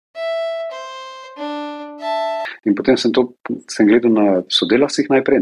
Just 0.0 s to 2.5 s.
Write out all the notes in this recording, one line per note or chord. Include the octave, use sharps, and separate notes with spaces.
E5
C5
D4
E5 A5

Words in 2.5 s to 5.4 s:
in potem sem to sem gledal na sodelavcih najprej.